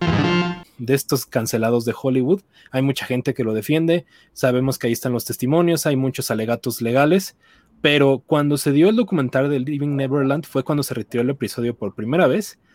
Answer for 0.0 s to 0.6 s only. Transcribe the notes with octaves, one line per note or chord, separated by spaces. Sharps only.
F3
E2
G#2
D3
F3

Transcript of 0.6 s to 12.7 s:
de estos cancelados de Hollywood. Hay mucha gente que lo defiende, sabemos que ahí están los testimonios, hay muchos alegatos legales, pero cuando se dio el documental de Living Neverland fue cuando se retiró el episodio por primera vez.